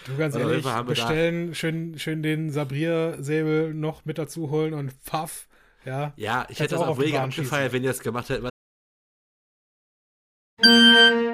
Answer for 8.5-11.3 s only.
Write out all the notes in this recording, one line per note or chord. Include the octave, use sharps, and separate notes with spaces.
A#3 G6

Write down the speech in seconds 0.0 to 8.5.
Du ganz jeden ehrlich, bestellen, schön, schön den Sabrier-Säbel noch mit dazu holen und pfaff. Ja, Ja, ich hätte das auch auch mega abgefeiert, wenn ihr das gemacht hättet, weil